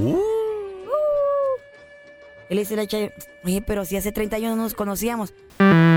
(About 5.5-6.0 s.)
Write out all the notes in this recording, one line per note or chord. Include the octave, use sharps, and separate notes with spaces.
G3
E3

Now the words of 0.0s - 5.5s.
Uh. Y le dice la Chayo, oye, pero si hace 30 años no nos conocíamos.